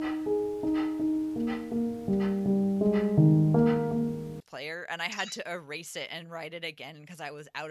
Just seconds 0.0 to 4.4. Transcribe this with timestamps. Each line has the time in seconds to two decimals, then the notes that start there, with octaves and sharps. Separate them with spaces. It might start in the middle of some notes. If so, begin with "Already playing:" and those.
Already playing: D#4
0.26 G#4
0.63 D#4
0.99 D#4
1.36 A#3
1.71 A#3
2.08 G3
2.45 G3
2.81 G#3
3.17 D#3
3.54 A#3
3.91 A#3